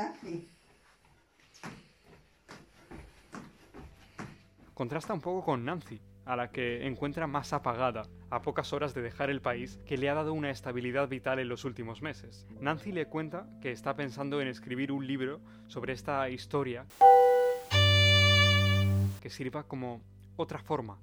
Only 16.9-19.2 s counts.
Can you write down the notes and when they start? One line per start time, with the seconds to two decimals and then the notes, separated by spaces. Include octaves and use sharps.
17.01 B4 G5
17.71 G2 D5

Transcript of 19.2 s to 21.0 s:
que sirva como otra forma